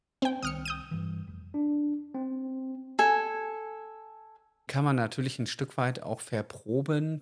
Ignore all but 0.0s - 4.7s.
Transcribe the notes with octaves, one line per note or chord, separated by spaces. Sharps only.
C4 G5
C2 D#3 D#6 F6 C#7
D#6 G6 D#7
G2 E3
F1
D4
C4
A4 G#5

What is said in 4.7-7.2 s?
kann man natürlich ein Stück weit auch verproben.